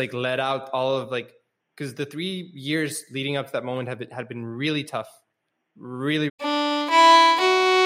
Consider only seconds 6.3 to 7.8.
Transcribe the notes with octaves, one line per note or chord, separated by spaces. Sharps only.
D4
E4
F#4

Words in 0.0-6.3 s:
like let out all of like because the three years leading up to that moment had been, had been really tough, really